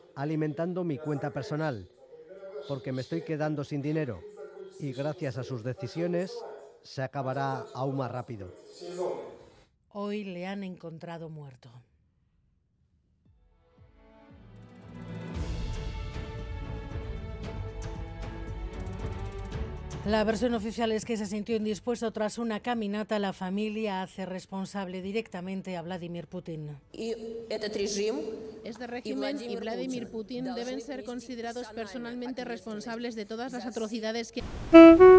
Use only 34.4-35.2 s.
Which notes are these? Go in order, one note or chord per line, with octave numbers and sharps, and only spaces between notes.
E4
F#4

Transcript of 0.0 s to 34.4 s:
alimentando mi cuenta personal, porque me estoy quedando sin dinero y gracias a sus decisiones se acabará aún más rápido. Hoy le han encontrado muerto. La versión oficial es que se sintió indispuesto tras una caminata. La familia hace responsable directamente a Vladimir Putin. Este régimen y Vladimir Putin deben ser considerados personalmente responsables de todas las atrocidades que